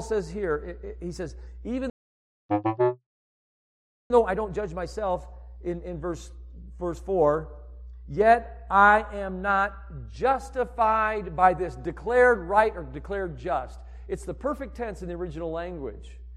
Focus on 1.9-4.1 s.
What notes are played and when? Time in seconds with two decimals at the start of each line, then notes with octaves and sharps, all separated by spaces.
2.50 G#2
2.65 A2
2.79 B2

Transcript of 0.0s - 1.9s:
says here. He says, Even